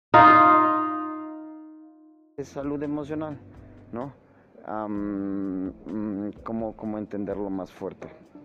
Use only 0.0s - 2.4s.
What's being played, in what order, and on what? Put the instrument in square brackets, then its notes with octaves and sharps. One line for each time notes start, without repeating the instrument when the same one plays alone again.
[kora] D#4 F4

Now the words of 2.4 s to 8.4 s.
es salud emocional, ¿no? Mm, ¿cómo, entenderlo más fuerte?